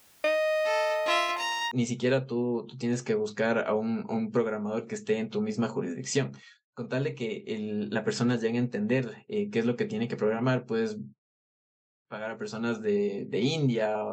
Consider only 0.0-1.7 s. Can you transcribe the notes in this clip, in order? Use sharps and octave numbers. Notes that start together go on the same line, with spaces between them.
D#5
A4
F4 E5
A#5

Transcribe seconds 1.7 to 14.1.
ni siquiera tú, tú tienes que buscar a un, un, programador que esté en tu misma jurisdicción. Con tal de que el, la persona llegue a entender eh, qué es lo que tiene que programar, puedes pagar a personas de, de India,